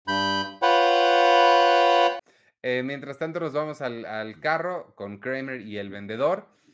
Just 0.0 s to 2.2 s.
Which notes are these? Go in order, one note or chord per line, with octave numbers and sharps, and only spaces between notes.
G2 B5 G6
F4 B4 C#5 F#5 G5 B5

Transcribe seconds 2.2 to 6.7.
Eh, mientras tanto, nos vamos al, al carro con Kramer y el vendedor.